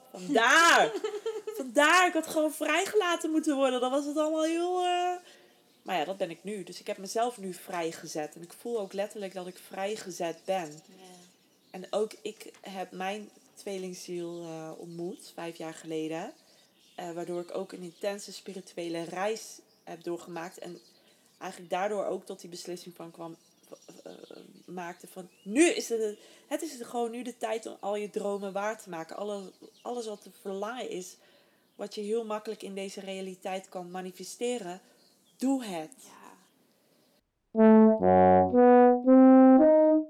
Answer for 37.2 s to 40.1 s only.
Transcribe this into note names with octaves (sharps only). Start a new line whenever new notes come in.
A3
F#2
B3
C4
D#4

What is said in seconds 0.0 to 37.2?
vandaar. vandaar, ik had gewoon vrijgelaten moeten worden. Dan was het allemaal heel... eh, Maar ja, dat ben ik nu. Dus ik heb mezelf nu vrijgezet. En ik voel ook letterlijk dat ik vrijgezet ben. En ook ik heb mijn tweelingziel eh, ontmoet, vijf jaar geleden. Eh, waardoor ik ook een intense spirituele reis heb doorgemaakt. En eigenlijk daardoor ook tot die beslissing van kwam, eh, maakte van... Nu is het, het is gewoon nu de tijd om al je dromen waar te maken. Alles, alles wat te verlangen is, wat je heel makkelijk in deze realiteit kan manifesteren. Doe het. Ja.